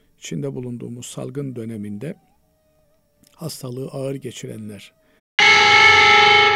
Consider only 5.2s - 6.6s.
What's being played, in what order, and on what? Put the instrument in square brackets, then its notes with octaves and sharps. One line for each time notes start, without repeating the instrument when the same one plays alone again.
[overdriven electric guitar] G#4 A4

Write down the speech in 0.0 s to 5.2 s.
içinde bulunduğumuz salgın döneminde hastalığı ağır geçirenler